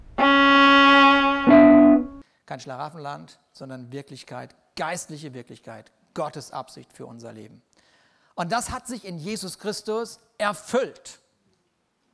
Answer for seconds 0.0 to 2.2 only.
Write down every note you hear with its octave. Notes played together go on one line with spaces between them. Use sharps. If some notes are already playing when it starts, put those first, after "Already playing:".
C#4
B3 D4 E5